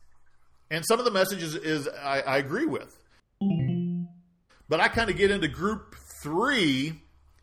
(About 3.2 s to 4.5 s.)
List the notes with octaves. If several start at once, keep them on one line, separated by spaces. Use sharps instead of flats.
G3
E3
C3
F3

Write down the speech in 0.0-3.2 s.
and some of the messages is I, I agree with,